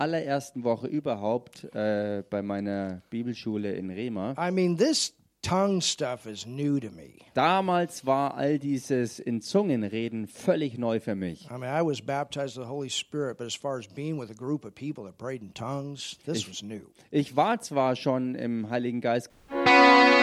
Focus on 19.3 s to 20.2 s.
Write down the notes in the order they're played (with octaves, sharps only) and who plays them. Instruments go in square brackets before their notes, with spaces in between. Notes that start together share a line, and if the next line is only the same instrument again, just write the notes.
[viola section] C#4 F4 B4
[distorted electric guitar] B3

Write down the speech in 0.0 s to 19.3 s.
allerersten Woche überhaupt äh, bei meiner Bibelschule in Rema. I mean, this tongue stuff is new to me. Damals war all dieses in Zungen reden völlig neu für mich. I mean, I was baptized with the Holy Spirit, but as far as being with a group of people that prayed in tongues, this was new. Ich war zwar schon im Heiligen Geist